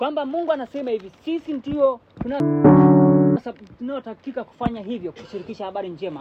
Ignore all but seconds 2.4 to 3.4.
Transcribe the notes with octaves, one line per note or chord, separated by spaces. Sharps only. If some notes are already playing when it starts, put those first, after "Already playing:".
Already playing: D3 E4
D3 F#3 C#4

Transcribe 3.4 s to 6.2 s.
tunaotakika kufanya hivyo, kushirikisha habari njema,